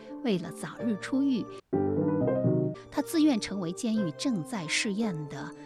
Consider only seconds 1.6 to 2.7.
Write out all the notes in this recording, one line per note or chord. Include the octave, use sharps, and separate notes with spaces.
G1 G4
A4
G2 D#3 B4
B4
C2 D#5
C5
D#5
C3 D#3 F#3